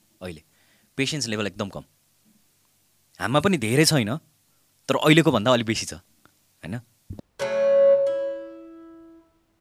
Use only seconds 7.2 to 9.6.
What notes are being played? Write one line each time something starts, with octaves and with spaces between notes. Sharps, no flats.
C#3 F#3 A3
E4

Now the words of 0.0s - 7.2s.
अहिले। पेसेन्स लेभल एकदम कम। हाम्रा पनि धेरै छैन तर अहिलेको भन्दा अलिक बेसी छ होइन?